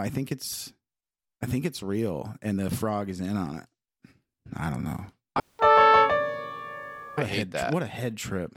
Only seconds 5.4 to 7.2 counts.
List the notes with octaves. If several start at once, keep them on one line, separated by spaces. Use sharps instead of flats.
A4 D5
C#5
C#5
D5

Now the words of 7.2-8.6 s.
What a hate head, that. What a head trip,